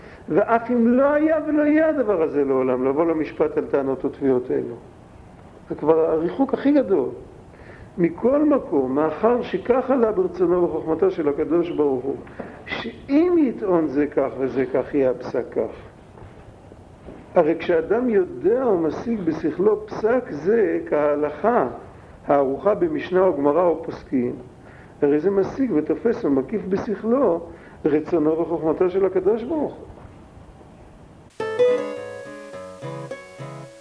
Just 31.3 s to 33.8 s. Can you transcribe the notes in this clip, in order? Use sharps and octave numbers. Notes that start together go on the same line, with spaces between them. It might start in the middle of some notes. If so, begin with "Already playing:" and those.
G#2 A4
B4
G#3 D4
C#5
G#2
G#3 D4
F#2
C#3 E3 G#3
F#2 C#5
C#3 E3 G#3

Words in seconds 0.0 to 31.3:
ואף אם לא היה ולא יהיה הדבר הזה לעולם, לבוא למשפט על טענות ותביעות אלו. זה כבר הריחוק הכי גדול. מכל מקום, מאחר שכך עלה ברצונו וחוכמתו של הקדוש ברוך הוא, שאם יטעון זה כך וזה כך, יהיה הפסק כך. הרי כשאדם יודע ומשיג בשכלו פסק זה כהלכה הערוכה במשנה או גמרא או פוסקים, הרי זה משיג ותופס ומקיף בשכלו רצונו וחוכמתו של הקדוש ברוך.